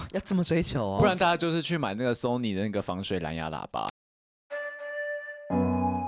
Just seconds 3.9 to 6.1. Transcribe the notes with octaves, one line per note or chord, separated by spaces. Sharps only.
D5
D5
F#2 B3 G#5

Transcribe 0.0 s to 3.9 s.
要这么追求哦，不然大家就是去买那个 Sony 的那个防水蓝牙喇叭。